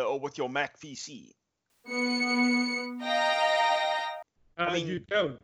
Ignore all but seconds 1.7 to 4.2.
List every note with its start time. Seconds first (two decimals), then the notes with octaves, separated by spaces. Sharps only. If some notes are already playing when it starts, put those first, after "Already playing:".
1.88 B3 C#7
3.03 D#5 F5 G5 A#5 A#6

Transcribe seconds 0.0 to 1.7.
or with your Mac PC?